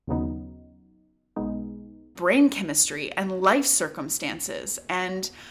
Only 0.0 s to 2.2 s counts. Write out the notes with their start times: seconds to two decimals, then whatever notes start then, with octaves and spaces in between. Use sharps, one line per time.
0.07 D#2 C#3 F#3 B3 D#4
1.36 B1 B2 G#3 B3 D#4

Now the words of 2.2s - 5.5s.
brain chemistry and life circumstances and